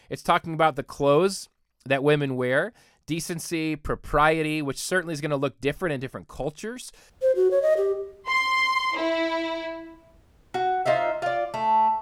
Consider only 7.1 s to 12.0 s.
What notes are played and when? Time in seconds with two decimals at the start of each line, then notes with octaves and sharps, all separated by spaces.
7.22 C5
7.36 F#4
7.51 C#5
7.62 D#5
7.77 G4
8.27 C6
8.98 E4
10.54 F#4
10.86 D#4 F4 C5 E5
11.22 F4 D5
11.54 A3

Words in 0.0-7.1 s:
It's talking about the clothes that women wear, decency, propriety, which certainly is going to look different in different cultures.